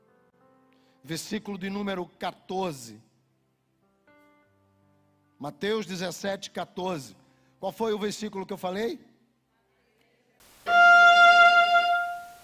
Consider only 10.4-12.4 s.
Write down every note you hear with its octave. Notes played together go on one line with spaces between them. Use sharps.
F5